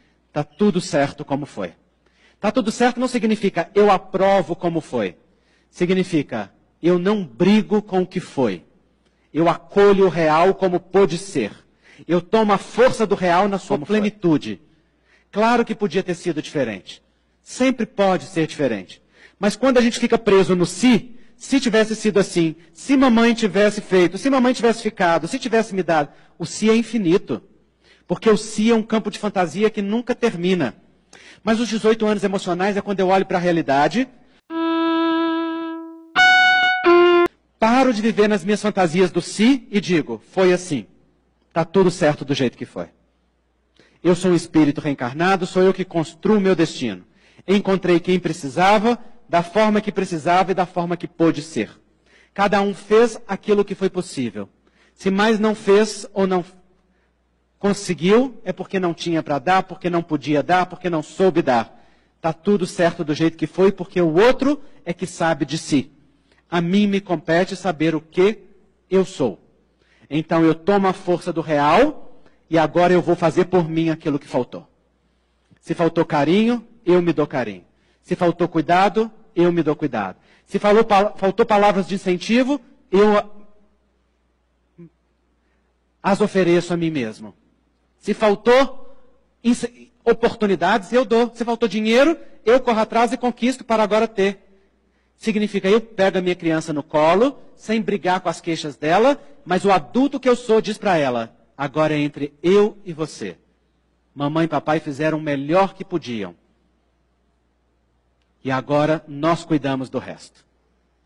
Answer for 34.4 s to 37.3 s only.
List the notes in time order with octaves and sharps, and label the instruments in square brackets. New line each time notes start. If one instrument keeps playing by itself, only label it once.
[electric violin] E4
F#5
F4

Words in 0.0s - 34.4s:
está tudo certo como foi. Está tudo certo não significa eu aprovo como foi. Significa eu não brigo com o que foi. Eu acolho o real como pôde ser. Eu tomo a força do real na sua como plenitude. Foi. Claro que podia ter sido diferente. Sempre pode ser diferente. Mas quando a gente fica preso no si, se tivesse sido assim, se mamãe tivesse feito, se mamãe tivesse ficado, se tivesse me dado, o si é infinito. Porque o si é um campo de fantasia que nunca termina. Mas os 18 anos emocionais é quando eu olho para a realidade,